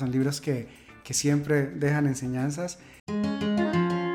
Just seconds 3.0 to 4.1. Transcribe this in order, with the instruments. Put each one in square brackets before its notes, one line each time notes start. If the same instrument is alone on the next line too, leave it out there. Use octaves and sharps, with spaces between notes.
[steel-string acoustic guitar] G#3
C#4
G#3
[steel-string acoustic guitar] C#4 [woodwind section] F4
[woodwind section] D#4
[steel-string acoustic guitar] F3 [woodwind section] F4
[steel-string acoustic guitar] C#4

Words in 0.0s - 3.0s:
Son libros que, que siempre dejan enseñanzas.